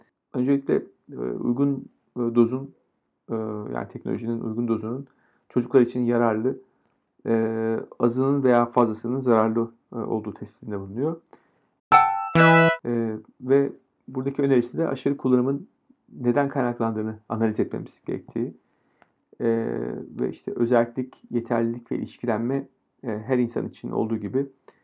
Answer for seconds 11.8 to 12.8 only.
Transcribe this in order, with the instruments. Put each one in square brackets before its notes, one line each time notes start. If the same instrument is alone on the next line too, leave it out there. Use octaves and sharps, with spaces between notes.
[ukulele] F#5 G5 A5 [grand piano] E6
[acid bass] E3 [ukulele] E4 D#5 [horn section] B4 E5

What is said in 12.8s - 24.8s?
Ve buradaki önerisi de aşırı kullanımın neden kaynaklandığını analiz etmemiz gerektiği ve işte özellik, yeterlilik ve ilişkilenme her insan için olduğu gibi